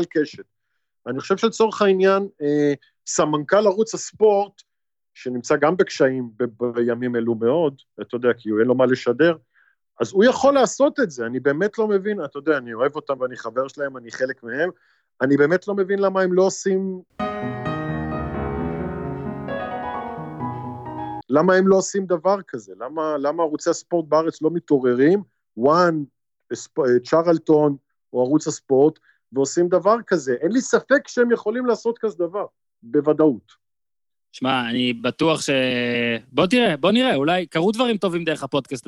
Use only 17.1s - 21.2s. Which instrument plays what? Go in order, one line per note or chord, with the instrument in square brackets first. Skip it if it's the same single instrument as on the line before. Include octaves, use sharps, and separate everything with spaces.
[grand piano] G#3 D#5 F#5
B2
D#3 D#5
D#2
C#2 D#5
C#2
E2
F#3
C#3
G#3
B3 C#5 E5
D#5 F#5
B3 F#5 A#5
G#5 B5
A#3 A#5 C#6
D#3
B2 G#5 B5
B2
D#4 A#5
G#5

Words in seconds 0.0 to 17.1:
קשת. אני חושב שלצורך העניין, אה, סמנכ"ל ערוץ הספורט, שנמצא גם בקשיים ב- בימים אלו מאוד, אתה יודע, כי אין לו מה לשדר, אז הוא יכול לעשות את זה, אני באמת לא מבין, אתה יודע, אני אוהב אותם ואני חבר שלהם, אני חלק מהם, אני באמת לא מבין למה הם לא עושים,